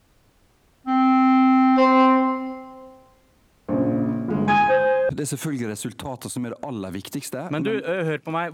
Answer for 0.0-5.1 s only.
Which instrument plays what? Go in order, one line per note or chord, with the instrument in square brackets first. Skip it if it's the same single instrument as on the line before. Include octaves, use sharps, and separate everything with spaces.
[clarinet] C4
[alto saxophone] C4 [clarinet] C6
[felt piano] A#1 C#3
G1 G#3
[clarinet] G#5 [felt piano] D#6 G#6
[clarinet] C5